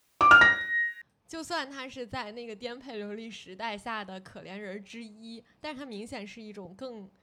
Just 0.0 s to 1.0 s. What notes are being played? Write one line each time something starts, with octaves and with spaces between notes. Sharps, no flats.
D6
F6
A#6